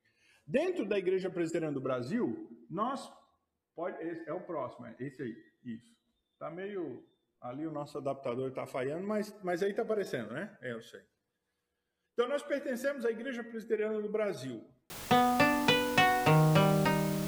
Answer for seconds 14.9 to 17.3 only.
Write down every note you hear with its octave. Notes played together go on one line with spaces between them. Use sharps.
B3
D4
B4
F#4
D#3
G3
D#4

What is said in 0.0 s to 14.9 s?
Dentro da Igreja Presbiteriana do Brasil, nós. Pode, é o próximo, é esse aí. Isso. Está meio. Ali o nosso adaptador está falhando, mas, mas aí está aparecendo, né? É, eu sei. Então, nós pertencemos à Igreja Presbiteriana do Brasil.